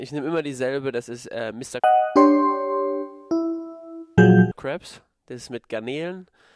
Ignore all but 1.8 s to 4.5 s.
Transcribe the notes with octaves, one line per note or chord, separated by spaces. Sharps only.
D#5 F#5
D4 G4 C#5 C6
E4
A#2 F3 F#3 G#4 G6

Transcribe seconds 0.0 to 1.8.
Ich nehme immer dieselbe. Das ist äh, Mr.